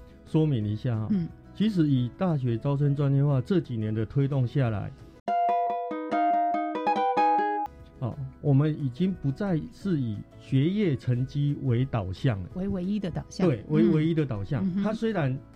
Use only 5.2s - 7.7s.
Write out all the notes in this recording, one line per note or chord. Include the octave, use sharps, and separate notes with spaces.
B4 F5
B4
B4
D#4
D#4 F5
D#4
D#4
B4
G#5
B4 G5
D#4 G#5
G#4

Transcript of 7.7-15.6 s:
哦，我们已经不再是以学业成绩为导向了，为唯一的导向。对，为唯一的导向。它虽然